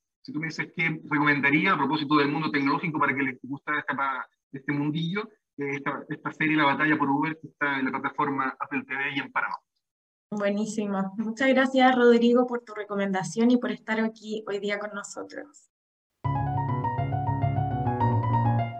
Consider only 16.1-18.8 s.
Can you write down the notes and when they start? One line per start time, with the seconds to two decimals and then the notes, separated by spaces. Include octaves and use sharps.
16.24 C#2 B5
16.35 G#5
16.39 C#2
16.46 F#5
16.55 C#2 A#5
16.68 B2 B5
16.83 B2 A#5
16.98 C#2 F5
17.12 C#2 F#5
17.27 C#2 A#5
17.42 C#2 F5
17.56 C#2 F#5
17.71 B2 F#5
17.85 B2 G#5
18.00 A#1 A#5
18.12 A#5
18.15 A#1
18.23 B5
18.29 A#1 A#5
18.44 A#1 G#5
18.59 F5